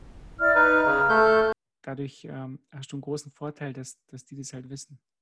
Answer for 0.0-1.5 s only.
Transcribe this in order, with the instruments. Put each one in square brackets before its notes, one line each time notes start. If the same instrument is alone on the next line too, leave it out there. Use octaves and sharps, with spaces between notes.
[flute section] E4 D5 F6
[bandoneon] D#4 B4 [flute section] F6
[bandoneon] C#3
A3 A4 G6